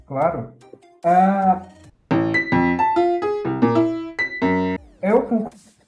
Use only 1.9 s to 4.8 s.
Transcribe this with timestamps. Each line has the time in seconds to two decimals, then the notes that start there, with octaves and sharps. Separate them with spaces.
2.11 A1
2.34 B6
2.52 F2
2.79 A5
2.96 F4
3.22 G#4
3.45 C2
3.62 A#2
3.75 E4
4.19 B6
4.42 F#2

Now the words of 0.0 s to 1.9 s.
Claro. Uh,